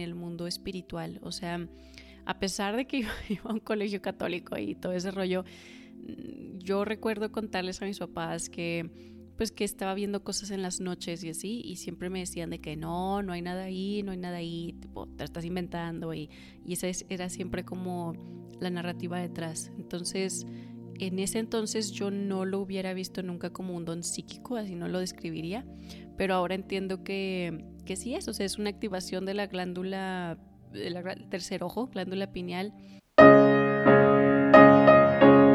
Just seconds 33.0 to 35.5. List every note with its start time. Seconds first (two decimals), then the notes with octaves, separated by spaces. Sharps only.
33.18 C#3 G#3 C#4 D#5
33.86 C#3 G#3 C#4
34.54 C#3 G#3 C#4 D#5
34.87 D#5
35.21 C#3 G#3 C#4 C#5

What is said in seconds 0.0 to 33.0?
el mundo espiritual. O sea, a pesar de que iba a un colegio católico y todo ese rollo, yo recuerdo contarles a mis papás que pues que estaba viendo cosas en las noches y así, y siempre me decían de que no, no hay nada ahí, no hay nada ahí, tipo, te estás inventando, y, y esa era siempre como la narrativa detrás. Entonces, en ese entonces yo no lo hubiera visto nunca como un don psíquico, así no lo describiría, pero ahora entiendo que, que sí es, o sea, es una activación de la glándula, del tercer ojo, glándula pineal,